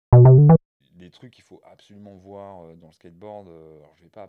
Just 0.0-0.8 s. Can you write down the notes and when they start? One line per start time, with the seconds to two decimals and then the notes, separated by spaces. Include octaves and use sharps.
0.13 B2
0.25 C3
0.38 D3
0.49 E3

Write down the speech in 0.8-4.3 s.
les trucs qu'il faut absolument voir euh, dans le skateboard, euh, alors je vais pas